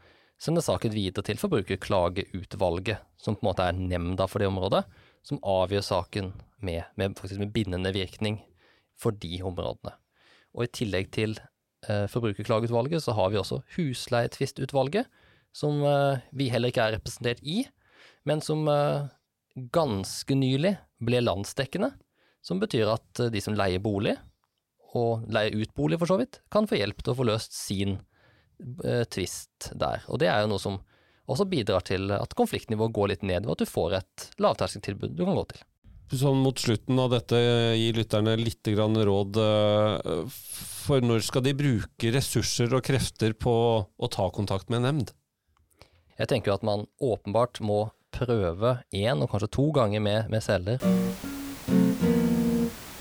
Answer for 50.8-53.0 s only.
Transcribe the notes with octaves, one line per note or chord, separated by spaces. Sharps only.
A#2 F#3 F4 D5
C#4
C3 F#3 A3
D#2 F3 A#3 B3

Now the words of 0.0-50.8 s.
sende saken videre til Forbrukerklageutvalget, som på en måte er nemnda for det området, som avgjør saken med, med, med bindende virkning for de områdene. Og i tillegg til Forbrukerklageutvalget så har vi også Husleietvistutvalget, som eh, vi heller ikke er representert i, men som eh, ganske nylig ble landsdekkende, som betyr at eh, de som leier bolig, og leier ut bolig for så vidt, kan få hjelp til å få løst sin eh, tvist der. Og det er jo noe som også bidrar til at konfliktnivået går litt ned, ved at du får et lavterskeltilbud du kan gå til. Sånn mot slutten av dette, gi lytterne litt råd. For når skal de bruke ressurser og krefter på å ta kontakt med en nemnd? Jeg tenker at man åpenbart må prøve én og kanskje to ganger med, med selger